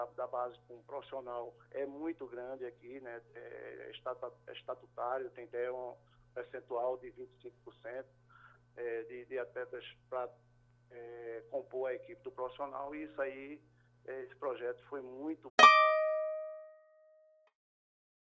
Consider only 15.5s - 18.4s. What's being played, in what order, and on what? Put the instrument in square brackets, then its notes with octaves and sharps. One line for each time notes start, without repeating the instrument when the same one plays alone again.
[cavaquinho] D#5 D6